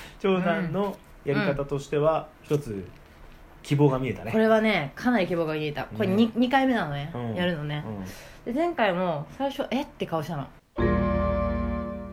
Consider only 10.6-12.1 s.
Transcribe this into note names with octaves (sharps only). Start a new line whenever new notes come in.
A1 D#2 A#2 E3 G3 G#4 A#4 D5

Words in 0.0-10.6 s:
長男のやり方としては一つ希望が見えたね。これはねかなり希望が見えた。これ 2,、二回目なのね、うん。やるのね。う、で前回も最初え？って顔したの。